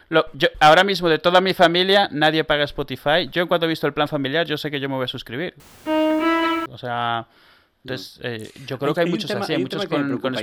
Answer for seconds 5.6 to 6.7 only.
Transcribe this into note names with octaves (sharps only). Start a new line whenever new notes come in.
D#4
E4